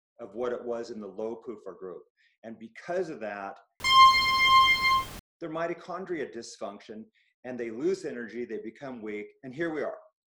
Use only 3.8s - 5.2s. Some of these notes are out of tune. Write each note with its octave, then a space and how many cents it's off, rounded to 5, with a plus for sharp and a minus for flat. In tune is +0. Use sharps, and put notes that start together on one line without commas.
C6 +15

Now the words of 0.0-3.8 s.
of what it was in the low PUFA group. And because of that,